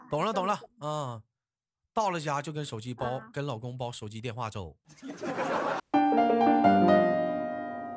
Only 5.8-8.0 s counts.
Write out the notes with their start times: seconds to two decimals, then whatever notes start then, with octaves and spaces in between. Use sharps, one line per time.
5.94 D4 G5
6.12 A#3
6.17 F5
6.30 A#3
6.41 G5
6.46 D4
6.64 G2 F5
6.82 F3
6.88 D#5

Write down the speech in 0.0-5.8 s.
懂了，懂了算是，啊，到了家就跟手机包，啊跟老公包手机电话粥，